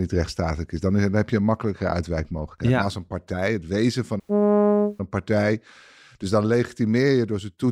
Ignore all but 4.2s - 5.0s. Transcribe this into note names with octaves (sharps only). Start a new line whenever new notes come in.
G#3